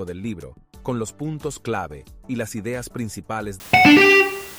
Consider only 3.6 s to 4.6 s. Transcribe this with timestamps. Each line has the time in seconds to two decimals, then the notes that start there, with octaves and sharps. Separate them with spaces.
3.74 F#5
3.85 D4
3.97 G4